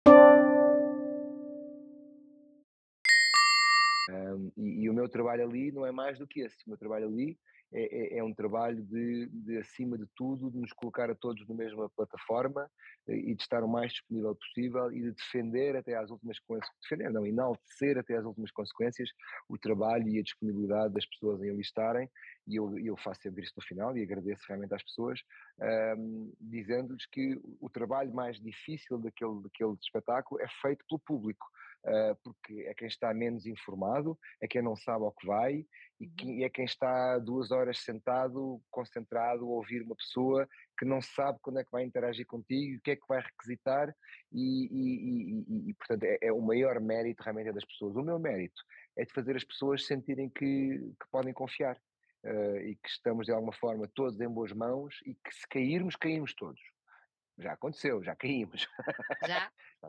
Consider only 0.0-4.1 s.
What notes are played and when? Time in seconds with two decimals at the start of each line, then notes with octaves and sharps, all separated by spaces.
0.06 C4 D4 D5
3.05 A#6 C7
3.34 D6 A#6